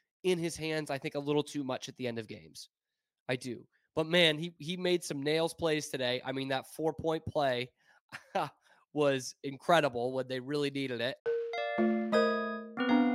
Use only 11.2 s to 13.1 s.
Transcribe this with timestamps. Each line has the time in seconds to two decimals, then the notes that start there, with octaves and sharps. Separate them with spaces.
11.26 A#4
11.53 D5 F5
11.78 A3 F4
12.12 A3 A#4 C5 D#5 D#6 G#6
12.77 B3 C4 B4
12.89 B3 D4 F5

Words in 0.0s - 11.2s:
in his hands. I think a little too much at the end of games. I do, but man, he he made some nails plays today. I mean, that four point play. was incredible when they really needed it.